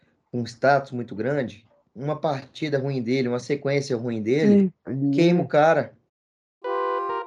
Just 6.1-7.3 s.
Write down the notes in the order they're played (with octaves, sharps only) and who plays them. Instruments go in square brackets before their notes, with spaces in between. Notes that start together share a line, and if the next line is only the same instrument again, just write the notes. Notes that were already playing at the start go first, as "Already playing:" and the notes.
[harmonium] F4 G4 [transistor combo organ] B4
[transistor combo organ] A#4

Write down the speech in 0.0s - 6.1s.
com um status muito grande, uma partida ruim dele, uma sequência ruim dele, Sim, queima o cara,